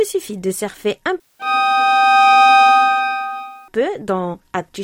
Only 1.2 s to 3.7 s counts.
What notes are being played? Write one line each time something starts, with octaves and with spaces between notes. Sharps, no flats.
G5 D#6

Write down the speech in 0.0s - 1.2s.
suffit de surfer un